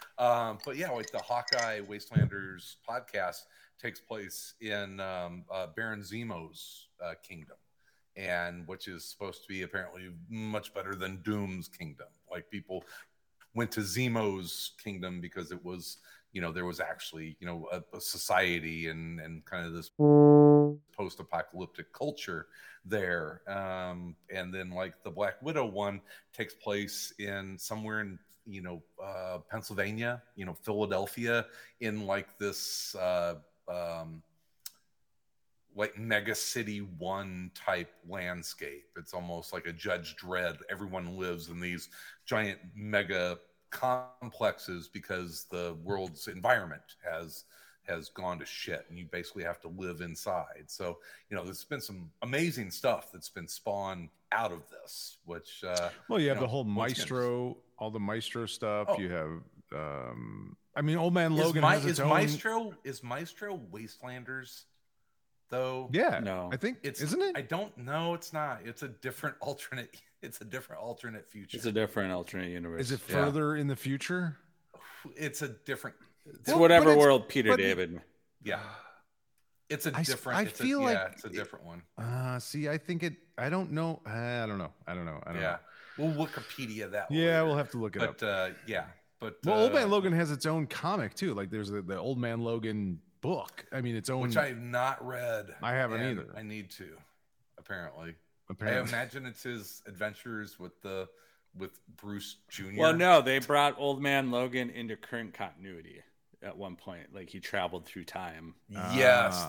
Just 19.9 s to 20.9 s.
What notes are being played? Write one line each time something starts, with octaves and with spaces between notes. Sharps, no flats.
D3